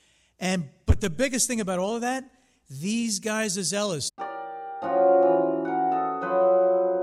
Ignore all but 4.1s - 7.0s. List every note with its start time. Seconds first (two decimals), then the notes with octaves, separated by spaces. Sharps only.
4.18 G4 A#4 D5
4.82 F3 C#4 F4 F#4
5.22 E3
5.65 A#4 F#5
5.92 A4 D#5
6.21 F3 F#3 B4 C5